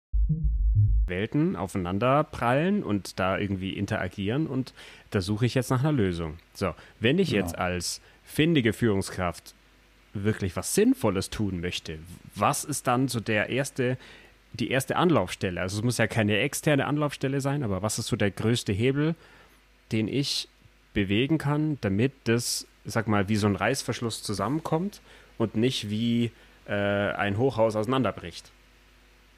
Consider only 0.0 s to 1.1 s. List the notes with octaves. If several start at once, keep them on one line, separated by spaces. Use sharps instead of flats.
G#1
D#3
A1
G#1
G#2
G#1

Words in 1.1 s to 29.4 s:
Welten aufeinander prallen und da irgendwie interagieren und da suche ich jetzt nach einer Lösung. So, wenn ich genau. jetzt als findige Führungskraft wirklich was Sinnvolles tun möchte, was ist dann so der erste, die erste Anlaufstelle? Also es muss ja keine externe Anlaufstelle sein, aber was ist so der größte Hebel, den ich bewegen kann, damit das, sag mal, wie so ein Reißverschluss zusammenkommt und nicht wie äh, ein Hochhaus auseinanderbricht?